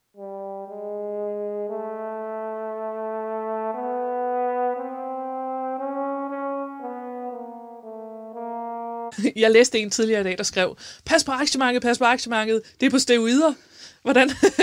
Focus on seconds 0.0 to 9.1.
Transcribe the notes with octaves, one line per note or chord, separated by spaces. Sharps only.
G3
G#3
A3
B3
C4
C#4
C#4
B3
A#3
A3
A#3